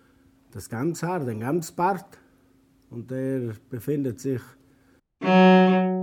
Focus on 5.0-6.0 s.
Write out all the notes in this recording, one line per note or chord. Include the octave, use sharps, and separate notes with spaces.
F#3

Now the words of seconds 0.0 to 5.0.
das Gamshaar, den Gamsbart. Und der befindet sich